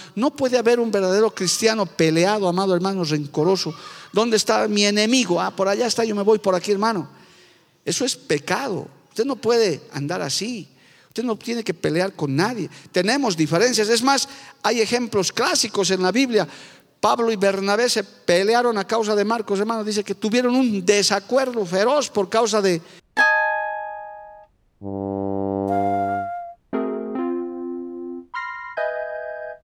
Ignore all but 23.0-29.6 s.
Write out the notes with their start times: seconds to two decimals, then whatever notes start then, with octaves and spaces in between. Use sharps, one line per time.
23.17 D#5 G#5 A5
24.83 G2
25.69 F5
26.73 A3 C4 F#4 G#4 A#4
27.15 C4 F4
28.34 B5 C6 F6 A#6 C7
28.77 B4 D#5 E5 G#5 G6 G#6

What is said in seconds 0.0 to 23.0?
No puede haber un verdadero cristiano peleado, amado hermano, rencoroso. ¿Dónde está mi enemigo? Ah, por allá está, yo me voy por aquí, hermano. Eso es pecado. Usted no puede andar así. Usted no tiene que pelear con nadie. Tenemos diferencias. Es más, hay ejemplos clásicos en la Biblia. Pablo y Bernabé se pelearon a causa de Marcos, hermano. Dice que tuvieron un desacuerdo feroz por causa de,